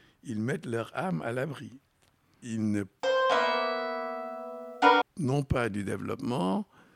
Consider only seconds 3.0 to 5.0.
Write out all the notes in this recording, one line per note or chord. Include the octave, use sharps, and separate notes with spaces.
C5
A#3 B3 E5
D4 F#4 A#4 B4